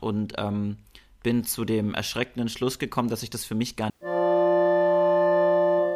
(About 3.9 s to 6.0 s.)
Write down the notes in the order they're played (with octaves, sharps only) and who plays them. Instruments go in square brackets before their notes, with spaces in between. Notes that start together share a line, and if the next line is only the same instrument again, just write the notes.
[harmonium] F3 F4 D5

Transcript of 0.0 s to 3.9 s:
und ähm, bin zu dem erschreckenden Schluss gekommen, dass ich das für mich gar